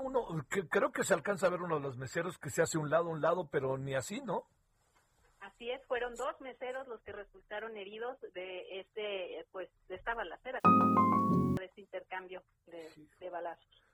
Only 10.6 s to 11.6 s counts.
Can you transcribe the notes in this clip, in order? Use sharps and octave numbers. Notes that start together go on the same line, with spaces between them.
G#2 F#3 A3 C4 D#6
D#6
C6
C#6
F#1 E2 C#3 F#3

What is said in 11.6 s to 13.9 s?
de este intercambio de, balazos.